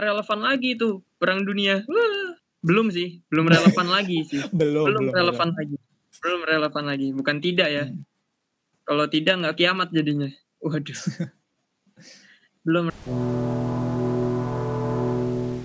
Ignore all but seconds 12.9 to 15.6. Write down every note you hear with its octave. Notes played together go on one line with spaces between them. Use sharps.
B2 D3 E3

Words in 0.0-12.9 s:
relevan lagi tuh perang dunia. Wah, belum sih, belum relevan lagi sih. belum belum, relevan lagi belum relevan lagi bukan tidak ya Hmm. kalau tidak nggak kiamat jadinya waduh belum